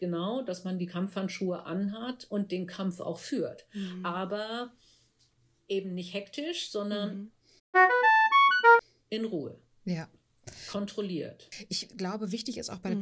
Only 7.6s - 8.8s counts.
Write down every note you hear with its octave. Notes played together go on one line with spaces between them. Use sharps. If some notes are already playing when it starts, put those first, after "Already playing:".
F#4
B4
A5
C#6
F#6
A#4